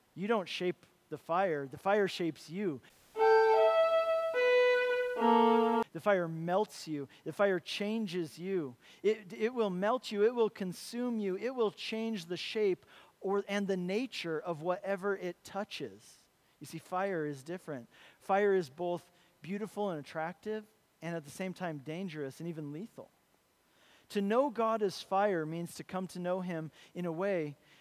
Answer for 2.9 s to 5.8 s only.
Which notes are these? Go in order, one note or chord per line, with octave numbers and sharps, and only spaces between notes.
A4 G5
E5
B4
A#3 A4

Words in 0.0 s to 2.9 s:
you don't shape the fire. The fire shapes you.